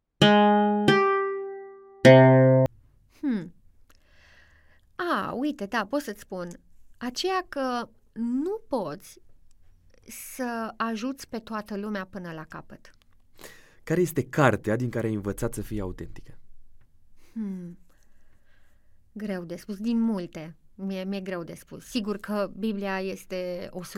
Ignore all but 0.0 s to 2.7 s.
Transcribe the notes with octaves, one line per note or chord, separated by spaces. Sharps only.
G#3
G4
C3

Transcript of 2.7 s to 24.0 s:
Hmm. A, uite, da, pot să-ți spun. Aceea că nu poți să ajuți pe toată lumea până la capăt. Care este cartea din care ai învățat să fii autentică? Hmm. Greu de spus, din multe. Mie, mi-e greu de spus. Sigur că Biblia este o sursă.